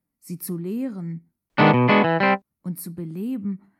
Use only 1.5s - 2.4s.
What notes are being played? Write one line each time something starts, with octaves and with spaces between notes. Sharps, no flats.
D#3 G#3 B3 D4
B2
G#3 B3 D4 F#4
E3
G3 C4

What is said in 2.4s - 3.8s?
und zu beleben,